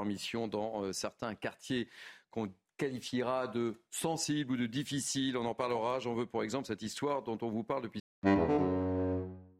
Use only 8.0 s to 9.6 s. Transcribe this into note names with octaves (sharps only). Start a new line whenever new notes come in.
G2
E2
D3
F#2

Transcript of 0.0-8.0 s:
mission dans certains quartiers qu'on qualifiera de sensible ou de difficile. On en parlera. J'en veux pour exemple cette histoire dont on vous parle depuis